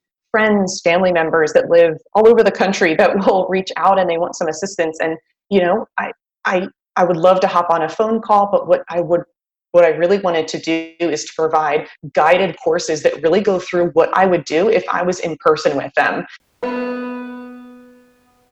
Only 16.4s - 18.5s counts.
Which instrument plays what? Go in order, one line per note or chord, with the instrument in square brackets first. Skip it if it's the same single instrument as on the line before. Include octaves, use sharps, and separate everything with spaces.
[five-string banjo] B3 B4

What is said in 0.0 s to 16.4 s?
friends, family members that live all over the country that will reach out and they want some assistance. And, you know, I, I, I would love to hop on a phone call, but what I would what I really wanted to do is to provide guided courses that really go through what I would do if I was in person with them.